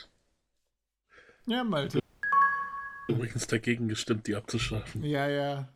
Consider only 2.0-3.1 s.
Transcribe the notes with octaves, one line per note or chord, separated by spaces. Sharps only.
G#6
C#6
G#6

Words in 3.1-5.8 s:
Übrigens dagegen gestimmt, die abzuschaffen. Ja, ja.